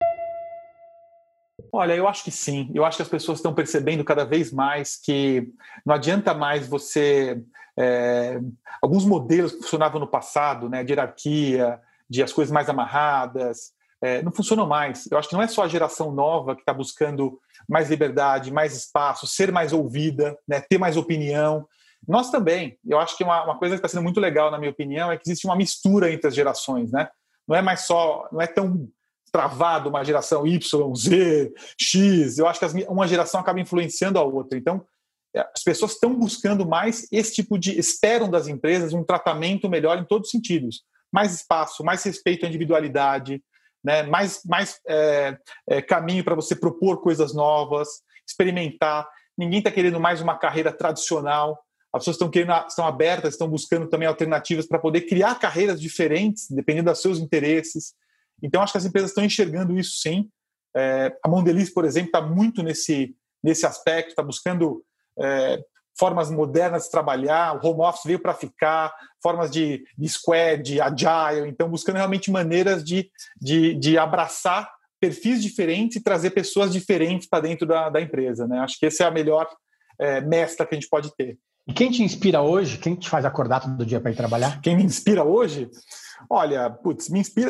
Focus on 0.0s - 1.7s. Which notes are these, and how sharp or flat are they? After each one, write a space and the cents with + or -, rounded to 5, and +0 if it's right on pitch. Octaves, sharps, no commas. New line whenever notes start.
E5 +45